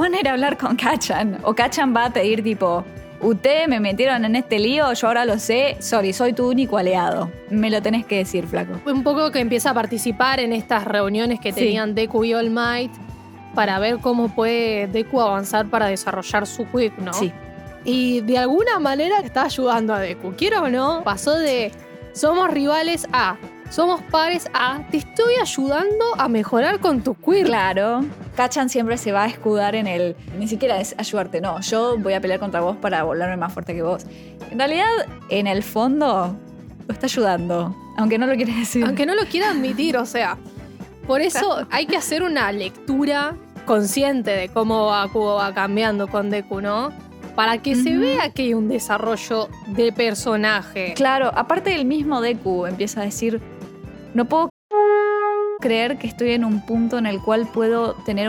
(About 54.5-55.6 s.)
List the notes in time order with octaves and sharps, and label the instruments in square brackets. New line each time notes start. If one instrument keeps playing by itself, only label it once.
[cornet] G#4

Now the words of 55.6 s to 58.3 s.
creer que estoy en un punto en el cual puedo tener